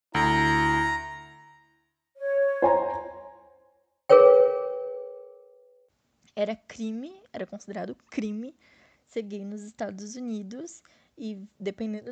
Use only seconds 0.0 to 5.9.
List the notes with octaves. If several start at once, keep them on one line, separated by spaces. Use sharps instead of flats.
D2 E4 A#5
C#5
C5 G#5 A#5
G#4 A#4 B4 C#5 G5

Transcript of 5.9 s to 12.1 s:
era crime, era considerado crime ser gay nos Estados Unidos e, dependendo